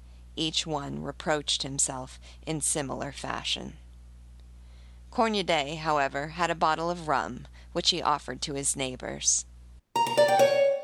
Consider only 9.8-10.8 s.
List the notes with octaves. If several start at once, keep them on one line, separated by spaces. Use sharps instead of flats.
A#5
A#5
D5
G5
C#5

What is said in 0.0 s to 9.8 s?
Each one reproached himself in similar fashion. Cornudet, however, had a bottle of rum, which he offered to his neighbors.